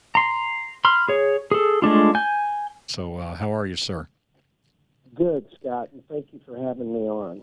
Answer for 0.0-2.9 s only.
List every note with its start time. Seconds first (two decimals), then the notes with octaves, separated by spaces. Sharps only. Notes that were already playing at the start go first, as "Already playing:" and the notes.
0.15 A#5 C6
0.85 B5 C6 F6
1.09 G#4 C#5
1.51 G#4 A4
1.82 G#3 A3 D4 F4
2.15 G#5 G6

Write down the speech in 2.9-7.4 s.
So, uh, how are you, sir? Good, Scott, and thank you for having me on.